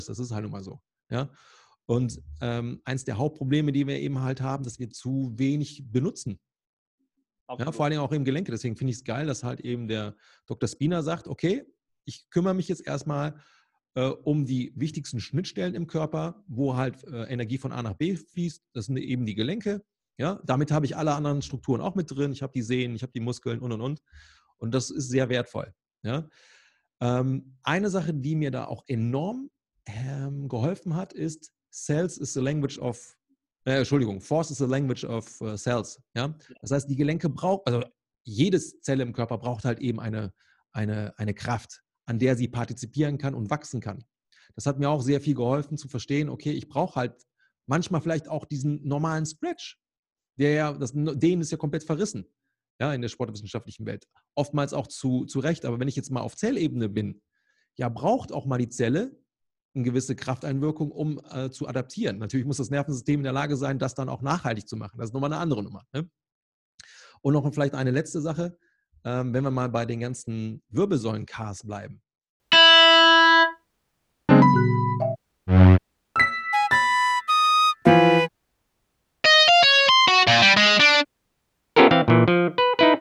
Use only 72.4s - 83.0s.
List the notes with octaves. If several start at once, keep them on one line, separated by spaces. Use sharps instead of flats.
E4
C#3 F#3 G#3 B3 C4 D4
B5
A#2 F#4 F#6
D#5 E5 G5
F#2
E6 B6
G#5
B5 A6
D#6
E3 F3 F4 B4
D#5
F5
C#5
C6
F#4
A#2
G3
G#3
D4
B3 C#4 F4 G4 A4 A#4
E3 C4 F5
A#2 E3
F3
B4
D#4 E4 B4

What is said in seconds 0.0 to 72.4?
Das ist halt nun mal so. Ja. Und ähm, eins der Hauptprobleme, die wir eben halt haben, dass wir zu wenig benutzen. Ja, vor allem auch im Gelenke. Deswegen finde ich es geil, dass halt eben der Dr. Spina sagt, okay, ich kümmere mich jetzt erstmal äh, um die wichtigsten Schnittstellen im Körper, wo halt äh, Energie von A nach B fließt. Das sind eben die Gelenke. Ja, damit habe ich alle anderen Strukturen auch mit drin. Ich habe die Sehnen, ich habe die Muskeln und und und. Und das ist sehr wertvoll. Ja. Ähm, eine Sache, die mir da auch enorm ähm, geholfen hat, ist Sales is the language of Äh, Entschuldigung, Force is the language of uh, cells. Ja? Das heißt, die Gelenke brauchen, also jedes Zelle im Körper braucht halt eben eine, eine, eine Kraft, an der sie partizipieren kann und wachsen kann. Das hat mir auch sehr viel geholfen zu verstehen, okay, ich brauche halt manchmal vielleicht auch diesen normalen Stretch, der ja, das, den ist ja komplett verrissen, ja, in der sportwissenschaftlichen Welt. Oftmals auch zu, zu Recht, aber wenn ich jetzt mal auf Zellebene bin, ja, braucht auch mal die Zelle eine gewisse Krafteinwirkung, um äh, zu adaptieren. Natürlich muss das Nervensystem in der Lage sein, das dann auch nachhaltig zu machen. Das ist nochmal eine andere Nummer. Ne? Und noch vielleicht eine letzte Sache, ähm, wenn wir mal bei den ganzen Wirbelsäulen-Cars bleiben.